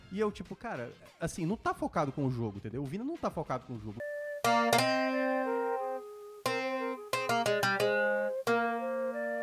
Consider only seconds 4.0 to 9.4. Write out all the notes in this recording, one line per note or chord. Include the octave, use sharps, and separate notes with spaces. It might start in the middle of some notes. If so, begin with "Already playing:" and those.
Already playing: D5
A#3 D5
A#3
C4 D#5
D5
A#4
G#4
C4 A#4
C5
A#4
G#4
C4 G#4
A#3
G#3 D5
G3
G#3 C5
A#3 A#4
A#4
C5
D5